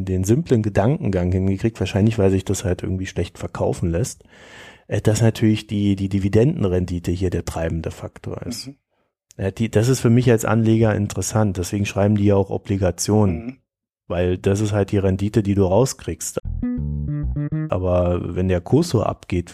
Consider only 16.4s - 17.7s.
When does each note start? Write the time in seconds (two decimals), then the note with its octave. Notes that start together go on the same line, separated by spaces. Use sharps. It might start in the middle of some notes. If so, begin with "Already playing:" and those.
16.45 E1
16.63 B3
16.77 D2
17.08 D3
17.23 B1
17.36 D3
17.52 D#3